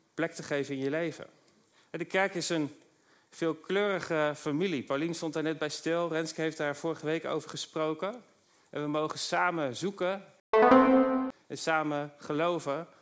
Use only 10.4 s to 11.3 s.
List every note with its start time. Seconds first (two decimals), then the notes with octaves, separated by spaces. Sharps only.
10.53 A3
10.62 B3
10.71 C4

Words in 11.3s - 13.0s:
en samen geloven